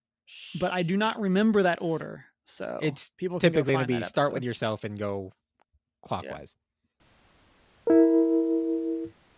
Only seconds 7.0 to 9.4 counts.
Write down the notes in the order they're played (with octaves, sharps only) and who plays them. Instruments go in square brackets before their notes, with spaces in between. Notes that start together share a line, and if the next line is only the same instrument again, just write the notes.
[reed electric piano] E4 A#4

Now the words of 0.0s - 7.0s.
But I do not remember that order. So It's people typically going to be start with yourself and go clockwise.